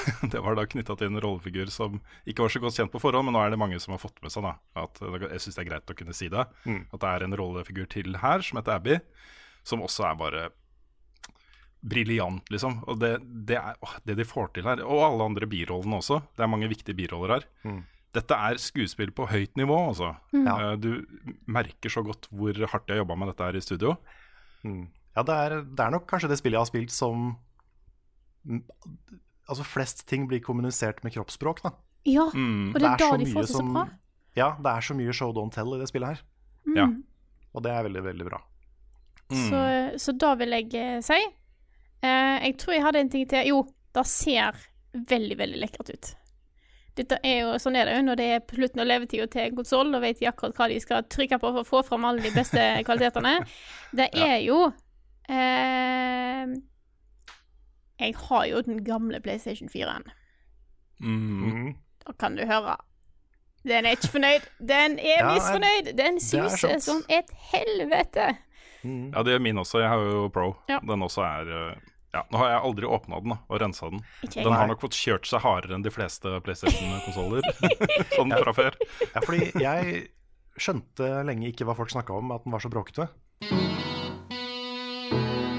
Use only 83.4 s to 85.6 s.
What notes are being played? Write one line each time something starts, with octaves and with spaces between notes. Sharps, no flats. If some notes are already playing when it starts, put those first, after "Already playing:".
G#3
F#1 F#2 D#3 F#3 A3
B3
B3
E2 B2 A3